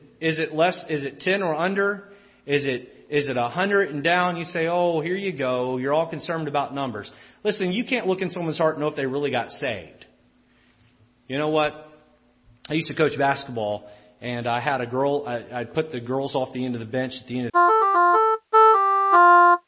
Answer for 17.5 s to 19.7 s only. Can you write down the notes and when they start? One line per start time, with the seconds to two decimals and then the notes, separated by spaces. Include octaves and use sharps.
17.55 F4
17.68 A4
17.81 G4
17.94 F4
18.13 A4
18.53 A4
18.73 G4
19.12 F4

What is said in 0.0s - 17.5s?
is it less, is it 10 or under? Is it is it a hundred and down? You say, oh, here you go. You're all concerned about numbers. Listen, you can't look in someone's heart and know if they really got saved. You know what? I used to coach basketball, and I had a girl. I, I put the girls off the end of the bench at the end of